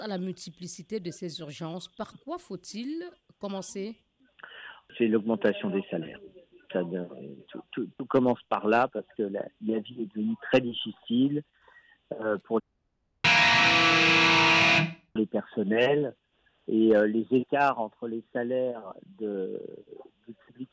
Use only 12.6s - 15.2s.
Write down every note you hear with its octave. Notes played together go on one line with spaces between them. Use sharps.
E3 A#3